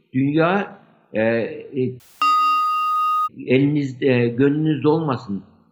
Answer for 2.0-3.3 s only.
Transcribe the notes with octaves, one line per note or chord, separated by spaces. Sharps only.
D#6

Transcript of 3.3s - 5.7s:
elinizde, gönlünüzde olmasın,